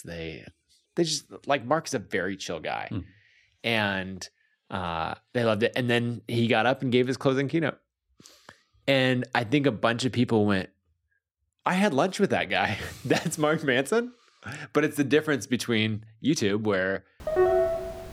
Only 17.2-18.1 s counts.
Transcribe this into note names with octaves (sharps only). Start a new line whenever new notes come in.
D#5
F#4
E5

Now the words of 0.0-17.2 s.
They, they just like Mark's a very chill guy, Hmm. and uh, they loved it. And then he got up and gave his closing keynote. And I think a bunch of people went, I had lunch with that guy. That's Mark Manson. But it's the difference between YouTube, where